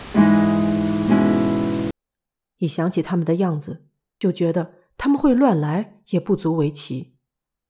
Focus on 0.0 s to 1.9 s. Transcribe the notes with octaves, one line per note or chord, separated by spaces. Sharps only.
G#2 E3 G#3 D#4
B2 G#3 C#4 E4